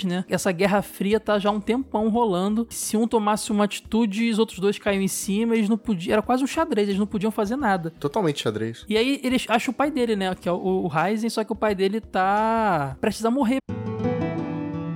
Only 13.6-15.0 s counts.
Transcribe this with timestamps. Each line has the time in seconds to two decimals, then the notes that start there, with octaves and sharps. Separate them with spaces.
13.69 A2 B3
13.86 A3
13.99 A3
14.04 E3 B3
14.21 E4
14.38 E3 D4
14.74 E3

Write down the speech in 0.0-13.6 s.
né? Essa Guerra Fria tá já um tempão rolando. Se um tomasse uma atitude, os outros dois caíam em cima, eles não podiam. Era quase um xadrez, eles não podiam fazer nada. Totalmente xadrez. E aí eles acham o pai dele, né? Que é o, o Ryzen, só que o pai dele tá prestes a morrer.